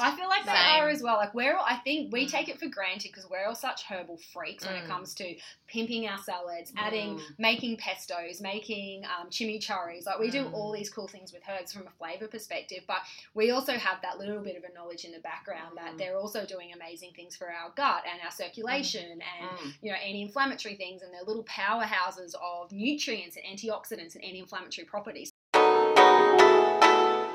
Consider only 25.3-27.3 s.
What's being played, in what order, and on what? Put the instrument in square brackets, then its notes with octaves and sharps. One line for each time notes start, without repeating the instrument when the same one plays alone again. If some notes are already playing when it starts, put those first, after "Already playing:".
[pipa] D#3 F#3 B3 D#4 [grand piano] A4
[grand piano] A4
[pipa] D#3 F#3 B3 D#4 [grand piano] G#4
[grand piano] G#4
F#4
[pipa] B2 A3 E4 A4 [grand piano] G#4
[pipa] B2 A3 E4 A4